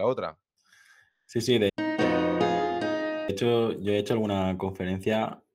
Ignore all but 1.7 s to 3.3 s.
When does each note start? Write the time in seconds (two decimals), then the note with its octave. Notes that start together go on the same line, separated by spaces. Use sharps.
1.78 D#4
1.98 F2 F3 G#3 B3 D#4 F#4
2.41 F4 G#4
2.81 D#4